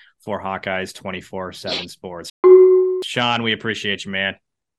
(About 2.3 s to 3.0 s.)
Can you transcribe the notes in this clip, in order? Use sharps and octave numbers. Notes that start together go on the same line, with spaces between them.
F#4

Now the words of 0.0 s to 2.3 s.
for Hawkeyes 24 7 Sports.